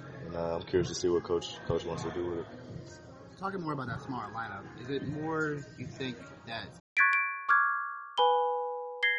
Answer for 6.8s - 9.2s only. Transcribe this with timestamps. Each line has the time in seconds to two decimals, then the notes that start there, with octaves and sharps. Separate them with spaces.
6.97 C#6 F#6 G#6 A6 B6 D7
7.13 D7
7.49 C#6 D6 F6 F#6 G#6
8.18 B4 G#5 B5 G7
9.03 G#6 A#6 C7 G7